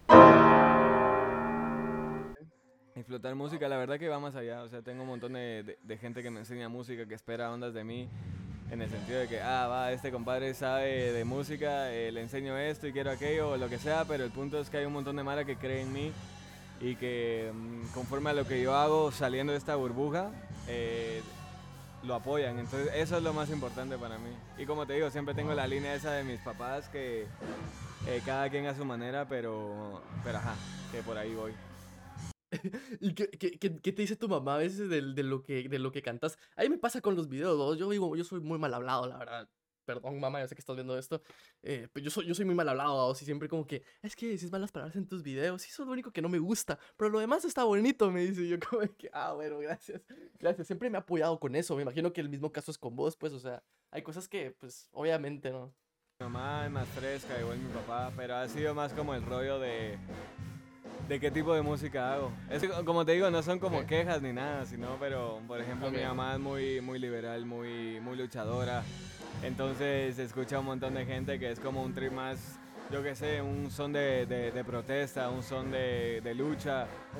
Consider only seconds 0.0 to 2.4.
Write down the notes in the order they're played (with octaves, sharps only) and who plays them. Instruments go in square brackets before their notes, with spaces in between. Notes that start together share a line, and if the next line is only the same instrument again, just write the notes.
[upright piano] A#1 D#2 E4 C5 D#5 B5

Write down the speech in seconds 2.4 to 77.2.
explotar música, la verdad que va más allá. O sea, tengo un montón de, de gente que me enseña música, que espera ondas de mí en el sentido de que, ah, va, este compadre sabe de música, eh, le enseño esto y quiero aquello o lo que sea, pero el punto es que hay un montón de mara que cree en mí y que mm, conforme a lo que yo hago saliendo de esta burbuja, eh, lo apoyan. Entonces eso es lo más importante para mí. Y como te digo, siempre tengo la línea esa de mis papás que eh, cada quien a su manera, pero, pero ajá, que por ahí voy. ¿Y qué, qué, qué, te dice tu mamá a veces de, lo que, de lo que cantas? A mí me pasa con los videos, yo digo, yo soy muy mal hablado, la verdad. Perdón, mamá, yo sé que estás viendo esto. Eh, pero yo soy, yo soy muy mal hablado, y siempre como que, es que dices malas palabras en tus videos, y eso es lo único que no me gusta. Pero lo demás está bonito, me dice. yo como que, ah, bueno, gracias. Gracias, siempre me ha apoyado con eso. Me imagino que el mismo caso es con vos, pues, o sea, hay cosas que, pues, obviamente, ¿no? Mi mamá es más fresca, igual mi papá, pero ha sido más como el rollo de de qué tipo de música hago. Es, como te digo, no son como quejas ni nada, sino, pero, por ejemplo, mi mamá es muy, muy liberal, muy, muy luchadora. Entonces se escucha un montón de gente que es como un trip más, yo qué sé, un son de, de, protesta, un son de, de lucha